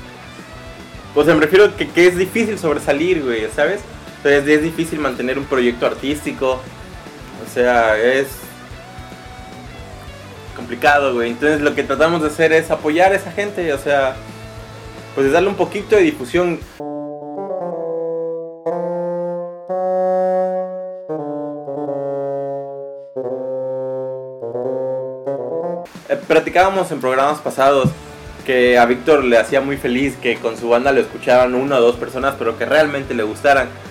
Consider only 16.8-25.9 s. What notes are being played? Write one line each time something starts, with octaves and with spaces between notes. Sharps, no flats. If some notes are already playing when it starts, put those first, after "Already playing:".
Already playing: D3
D3
G3
F#3
F3
E3
E3
F3
F#3
D#3
D3
C#3
D3
C#3
C3
B2
C3
A#2
B2
C3
C#3
B2
E3
F3